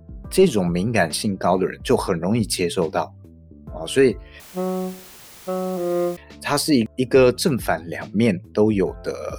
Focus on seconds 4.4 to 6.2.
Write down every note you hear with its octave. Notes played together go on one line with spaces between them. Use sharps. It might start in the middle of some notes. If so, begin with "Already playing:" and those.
F#3
F#3
F3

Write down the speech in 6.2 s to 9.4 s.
它是一一个正反两面都有的